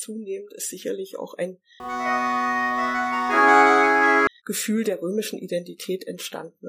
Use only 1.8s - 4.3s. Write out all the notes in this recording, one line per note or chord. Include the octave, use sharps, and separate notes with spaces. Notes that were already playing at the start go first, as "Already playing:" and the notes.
Already playing: B3 F#4
F#5
E5
D#5
E5
F#5
A#5
C#4 E4 G#4 G#5
F#5
F#5
G#5
E5